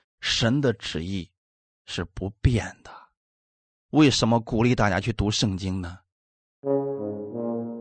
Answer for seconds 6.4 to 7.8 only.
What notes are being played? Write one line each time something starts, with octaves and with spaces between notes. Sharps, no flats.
C#3
G#2
A#2